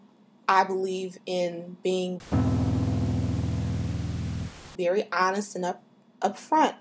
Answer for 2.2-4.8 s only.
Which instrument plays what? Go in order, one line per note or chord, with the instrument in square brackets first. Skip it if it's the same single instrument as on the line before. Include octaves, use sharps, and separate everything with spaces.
[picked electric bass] E2 G#2 B2 C4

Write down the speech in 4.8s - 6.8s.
very honest and up upfront